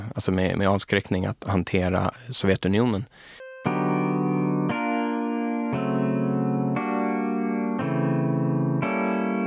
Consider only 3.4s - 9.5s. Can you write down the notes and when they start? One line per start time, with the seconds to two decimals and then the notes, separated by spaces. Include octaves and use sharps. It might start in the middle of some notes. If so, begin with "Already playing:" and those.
Already playing: C5
3.66 D3 F#3 B3 D#4 G4
4.69 A#3 D4 F4 A#4
5.73 C#3 F#3 A3 C4
6.76 G3 A#3 D4 F#4
7.79 C#3 E3 A3 C4
8.82 G3 A#3 C#4 E4 A4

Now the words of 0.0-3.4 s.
alltså med, med avskräckning att hantera Sovjetunionen